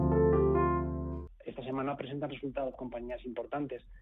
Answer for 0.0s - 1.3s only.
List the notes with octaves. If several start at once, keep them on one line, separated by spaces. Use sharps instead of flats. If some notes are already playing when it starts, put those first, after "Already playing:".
Already playing: D2 C3 F3
A4
G4
F4